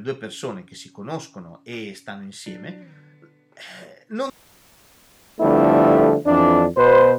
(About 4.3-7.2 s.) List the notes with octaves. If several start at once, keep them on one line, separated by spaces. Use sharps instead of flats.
D3 F3 G3 A3 B3 E4
F2 E3 D4
B2 B4 C5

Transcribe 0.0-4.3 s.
due persone che si conoscono e stanno insieme eh, non